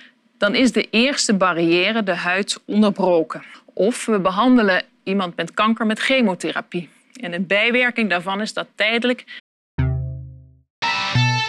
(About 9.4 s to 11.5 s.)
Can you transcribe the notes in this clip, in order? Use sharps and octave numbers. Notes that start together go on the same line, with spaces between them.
D#2 C3
G3 E5 A#5 B5
B2 A4